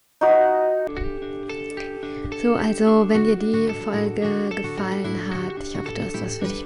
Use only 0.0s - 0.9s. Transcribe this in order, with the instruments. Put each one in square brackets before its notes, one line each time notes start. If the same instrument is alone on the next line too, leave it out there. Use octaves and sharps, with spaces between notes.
[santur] D#4 F#4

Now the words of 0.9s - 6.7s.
So, also wenn dir die Folge gefallen hat, ich hoffe, du hast was für dich